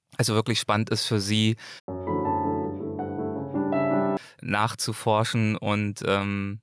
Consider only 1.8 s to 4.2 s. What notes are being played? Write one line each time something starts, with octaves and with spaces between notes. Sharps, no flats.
F#2
D3 F#3 A3 E4 B5
F#2 A5
D3 F#3 A3 E4
G2
D3 A3 E4
G2 F#5
D3 A3 E4
C#3
G3 D4
C#3 E5
G3 D4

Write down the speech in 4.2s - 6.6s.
nachzuforschen und ähm,